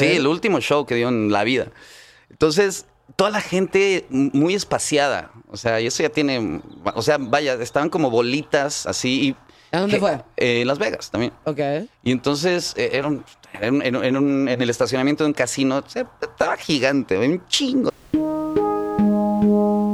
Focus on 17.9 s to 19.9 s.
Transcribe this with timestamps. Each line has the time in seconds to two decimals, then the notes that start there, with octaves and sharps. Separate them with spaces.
18.14 D#4
18.56 G#4
18.99 G#3
19.42 G#3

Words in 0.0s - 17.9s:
Sí, el último show que dio en la vida. Entonces, toda la gente muy espaciada. O sea, y eso ya tiene. O sea, vaya, estaban como bolitas así. Y, ¿A dónde que- fue? eh, en Las Vegas también. Ok. Y entonces eh, era un- en, en un- en el estacionamiento de un casino, o sea, estaba gigante, un chingo